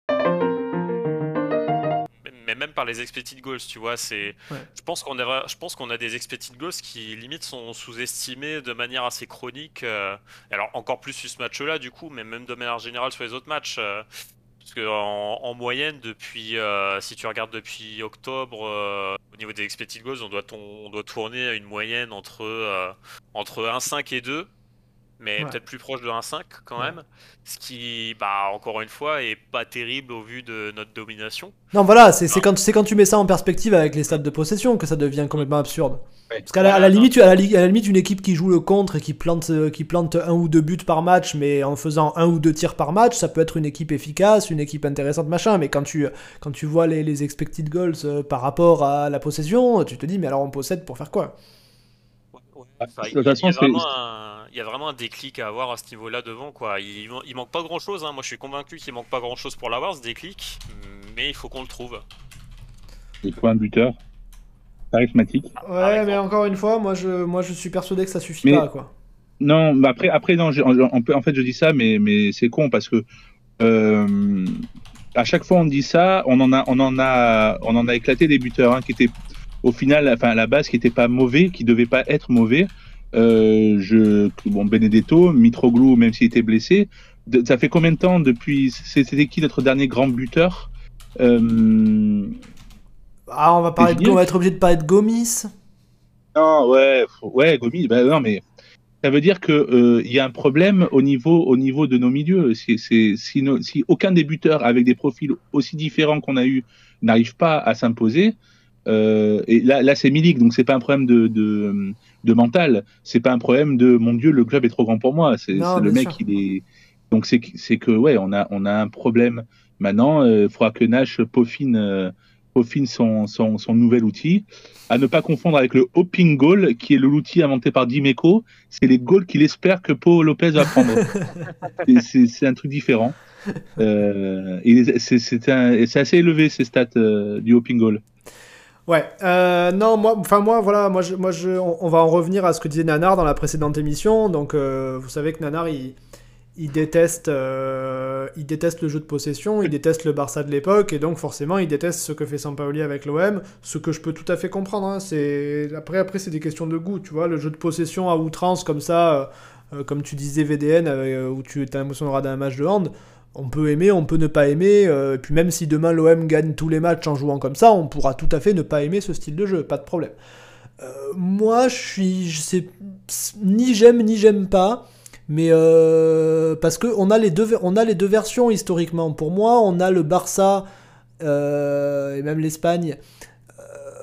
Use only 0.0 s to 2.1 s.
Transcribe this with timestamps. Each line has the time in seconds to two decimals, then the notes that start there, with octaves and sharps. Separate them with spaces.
0.09 C4 D5
0.19 D5
0.25 F3 C5
0.41 C4 A#4
0.57 C4
0.73 F3
0.88 A#3
1.05 D#3
1.20 D#3
1.35 D4 C5
1.51 A#3 D#5
1.67 D#3 F5
1.83 D#3 D#5
1.91 F5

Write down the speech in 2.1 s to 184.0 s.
mais même par les expected goals, tu vois, c'est. Je pense qu'on a, je pense qu'on a des expected goals qui limite sont sous-estimés de manière assez chronique. Euh, alors encore plus sur ce match-là, du coup, mais même de manière générale sur les autres matchs. Euh, parce que en, moyenne, depuis, euh, si tu regardes depuis octobre, au niveau des expected goals, on doit, on doit tourner à une moyenne entre entre 1,5 et 2 mais peut-être plus proche de 1,5 quand même. Ce qui, bah, encore une fois, est pas terrible au vu de notre domination. Non, voilà, c'est quand, quand tu mets ça en perspective avec les stades de possession que ça devient complètement absurde. Parce qu'à la, limite, à, la, limite, une équipe qui joue le contre et qui plante, qui plante un ou deux buts par match, mais en faisant un ou deux tirs par match, ça peut être une équipe efficace, une équipe intéressante, machin. Mais quand tu, quand tu vois les, les expected goals euh, par rapport à la possession, tu te dis, mais alors on possède pour faire quoi? Il, y a, vraiment un, il y a vraiment un déclic à avoir à ce niveau-là devant. Quoi. Il, il manque pas grand-chose. Hein. Moi, je suis convaincu qu'il manque pas grand-chose pour l'avoir, ce déclic. Mais il faut qu'on le trouve. Il faut un buteur. Charismatique. Ouais, mais encore une fois, moi je, moi, je suis persuadé que ça suffit pas. Quoi. Non, mais après, après non, en fait, je dis ça, mais, mais c'est con parce que euh, à chaque fois on dit ça, on en a, on en a, on en a éclaté des buteurs hein, qui étaient au final, enfin à la base, qui n'était pas mauvais, qui devait pas être mauvais. Euh, je, bon, Benedetto, Mitroglou, même s'il était blessé. ça fait combien de temps depuis C'était qui notre dernier grand buteur euh, Ah, on va parler de, on va être obligé de parler de Gomis. Non, ouais, ouais, Gomis. Ben non, mais ça veut dire que euh, y a un problème au niveau, au niveau de nos milieux. C'est, si, si, aucun des buteurs avec des profils aussi différents qu'on a eu n'arrive pas à s'imposer, euh, et là, là c'est Milik, donc c'est pas un problème de, de, de mental, c'est pas un problème de mon Dieu, le club est trop grand pour moi. C'est le mec, il est. Donc c'est que ouais, on a on a un problème. Maintenant, il euh, faudra que Nash peaufine, euh, peaufine son, son, son, nouvel outil. À ne pas confondre avec le hopping goal, qui est l'outil inventé par Dimeco. C'est les goals qu'il espère que Paul Lopez va prendre. c'est un truc différent. Euh, c'est assez élevé ces stats du hopping goal. Ouais, euh, non, moi, enfin moi, voilà, moi, moi, je, on, va en revenir à ce que disait Nanar dans la précédente émission. Donc, euh, vous savez que Nanar, il, déteste, euh, il déteste le jeu de possession, il déteste le Barça de l'époque, et donc forcément, il déteste ce que fait Sampaoli avec l'OM, ce que je peux tout à fait comprendre. Hein. c'est après, après, c'est des questions de goût, tu vois, le jeu de possession à outrance comme ça, comme tu disais VDN, où tu as l'impression de regarder un match de hand on peut aimer, on peut ne pas aimer, euh, et puis même si demain l'OM gagne tous les matchs en jouant comme ça, on pourra tout à fait ne pas aimer ce style de jeu, pas de problème. Euh, moi, je suis, ni j'aime ni j'aime pas, mais euh, parce que on a les deux, on a les deux versions historiquement. Pour moi, on a le Barça et même l'Espagne